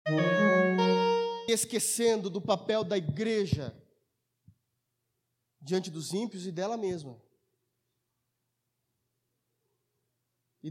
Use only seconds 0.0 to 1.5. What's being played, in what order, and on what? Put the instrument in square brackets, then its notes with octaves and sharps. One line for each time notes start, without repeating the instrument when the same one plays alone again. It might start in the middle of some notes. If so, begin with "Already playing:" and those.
[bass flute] D#3 [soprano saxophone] D#5
[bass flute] F3 [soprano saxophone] C#5
[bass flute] G#3
F#3
[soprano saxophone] A#4